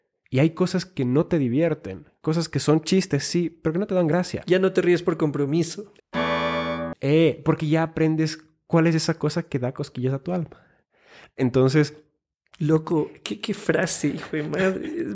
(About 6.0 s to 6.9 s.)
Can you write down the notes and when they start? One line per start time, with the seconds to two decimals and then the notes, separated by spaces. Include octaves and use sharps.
6.14 E2 A3 B4 D5 C#6